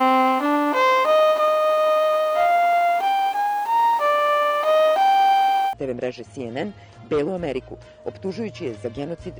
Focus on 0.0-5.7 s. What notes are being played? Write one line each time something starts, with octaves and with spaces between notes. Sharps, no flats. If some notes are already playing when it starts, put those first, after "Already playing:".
Already playing: C4
D4
C5
D#5
D#5
F5
G5
G#5
A#5
D5
D#5
G5